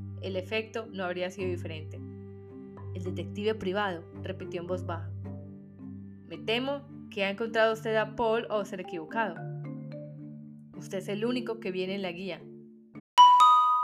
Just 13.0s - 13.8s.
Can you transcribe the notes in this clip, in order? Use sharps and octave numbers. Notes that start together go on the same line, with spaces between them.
B5
D#6